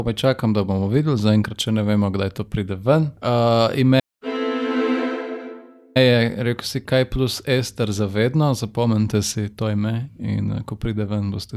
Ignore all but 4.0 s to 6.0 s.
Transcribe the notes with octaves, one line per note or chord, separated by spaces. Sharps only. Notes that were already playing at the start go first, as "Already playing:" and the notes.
B3 C4 E4 F4 A4 E5